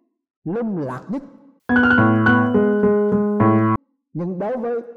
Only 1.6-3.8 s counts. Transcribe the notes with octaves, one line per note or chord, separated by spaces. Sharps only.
B3 G#6
F#6
F6
F#6
A2
B3 F#6
G#3
G#3
G#3
A2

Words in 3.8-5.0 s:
nhưng đối với